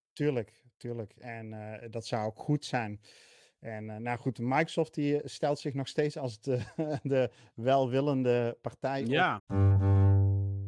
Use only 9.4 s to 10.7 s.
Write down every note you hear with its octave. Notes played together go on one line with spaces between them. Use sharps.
G2
G2